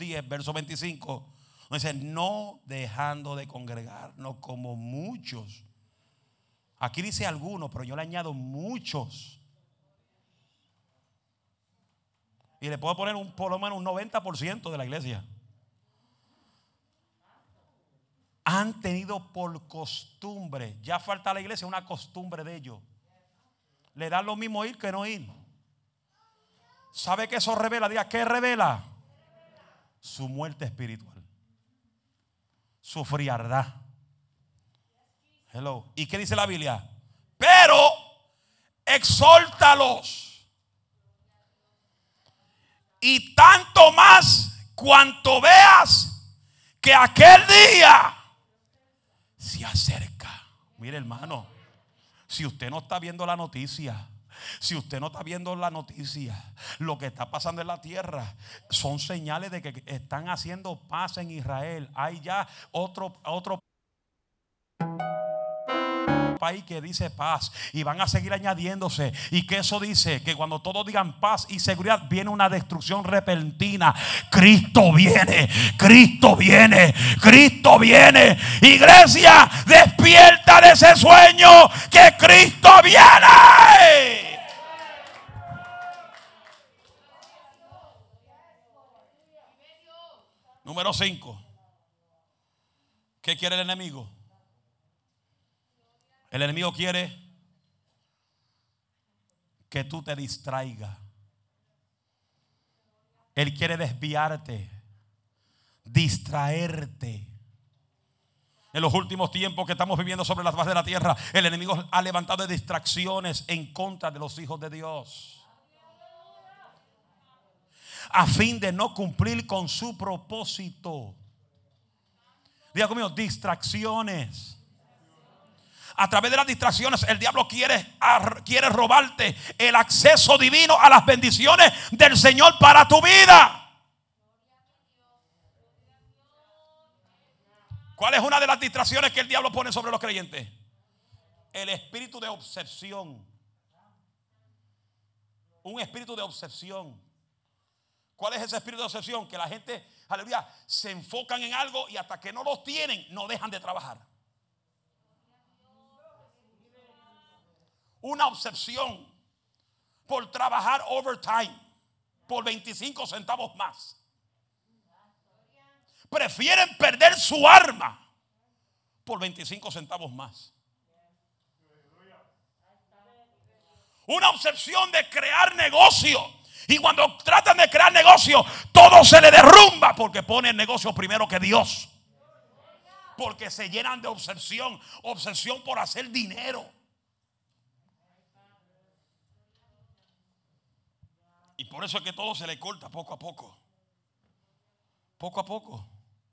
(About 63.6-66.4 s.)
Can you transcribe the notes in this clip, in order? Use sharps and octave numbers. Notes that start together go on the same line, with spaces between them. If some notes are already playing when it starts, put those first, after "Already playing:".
E3
D#5 F#5
B3 C4 E4
D2 C#4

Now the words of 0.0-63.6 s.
10, verso 25, donde dice, no dejando de congregarnos como muchos. Aquí dice algunos, pero yo le añado muchos. Y le puedo poner un, por lo menos un 90% de la iglesia. han tenido por costumbre, ya falta a la iglesia una costumbre de ellos. Le dan lo mismo ir que no ir. ¿Sabe que eso revela? Diga, ¿qué revela? Su muerte espiritual. Su frialdad. Hello. ¿Y qué dice la Biblia? Pero exhórtalos. Y tanto más cuanto veas que aquel día se acerca. Mire hermano, si usted no está viendo la noticia, si usted no está viendo la noticia, lo que está pasando en la tierra son señales de que están haciendo paz en Israel. Hay ya otro, otro